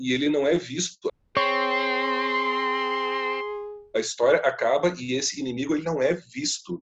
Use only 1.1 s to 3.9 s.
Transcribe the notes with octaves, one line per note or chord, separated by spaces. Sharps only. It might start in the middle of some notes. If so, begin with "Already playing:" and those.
C4 G#4 C#5 C6